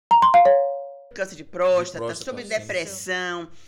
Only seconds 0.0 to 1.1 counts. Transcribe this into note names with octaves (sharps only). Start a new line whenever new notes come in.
A#5
C6
F5
C#5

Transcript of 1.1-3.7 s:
câncer de próstata, De próstata, sobre depressão,